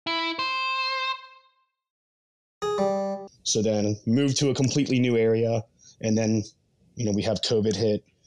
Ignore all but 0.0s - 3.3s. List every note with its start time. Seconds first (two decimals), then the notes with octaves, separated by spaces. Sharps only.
0.07 E4
0.39 C5
2.62 G#4
2.78 G3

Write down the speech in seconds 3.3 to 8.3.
So then move to a completely new area, and then you know we have COVID hit,